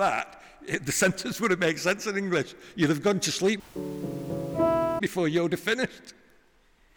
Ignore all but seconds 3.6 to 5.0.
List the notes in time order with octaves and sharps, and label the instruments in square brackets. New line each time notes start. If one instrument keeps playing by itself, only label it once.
[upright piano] D3 F#3
C#3 E3
C#3 E3
E3
[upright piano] B2 D3 [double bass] E4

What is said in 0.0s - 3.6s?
that, it, the sentence wouldn't make sense in English. You'd have gone to sleep